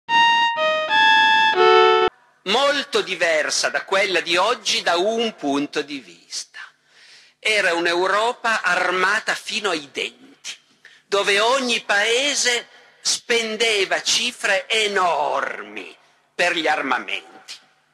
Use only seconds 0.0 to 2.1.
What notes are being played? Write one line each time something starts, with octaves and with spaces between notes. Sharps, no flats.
A#5
D#5
A5 G#6
F#4 A4